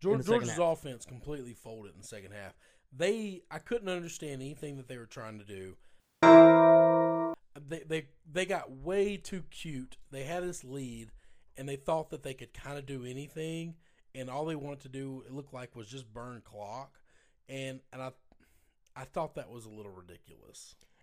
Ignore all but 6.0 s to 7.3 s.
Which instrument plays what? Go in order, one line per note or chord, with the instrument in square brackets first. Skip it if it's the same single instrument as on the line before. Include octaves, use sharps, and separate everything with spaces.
[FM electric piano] E3 E4 A#4 C5 D6 A#6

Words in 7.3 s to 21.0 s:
They, they, they got way too cute. They had this lead, and they thought that they could kind of do anything. And all they wanted to do, it looked like, was just burn clock. And and I, I thought that was a little ridiculous.